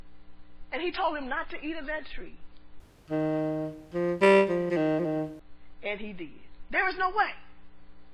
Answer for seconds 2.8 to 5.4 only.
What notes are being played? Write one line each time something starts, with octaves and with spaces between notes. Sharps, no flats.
D#3
F3
G3
F3
F3
D#3
F3
D#3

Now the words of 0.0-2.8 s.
And he told him not to eat of that tree.